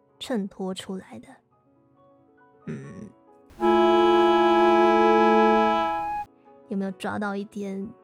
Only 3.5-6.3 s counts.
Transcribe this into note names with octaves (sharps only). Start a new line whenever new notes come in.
A3 E4 F4 G#5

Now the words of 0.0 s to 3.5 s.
衬托出来的。嗯，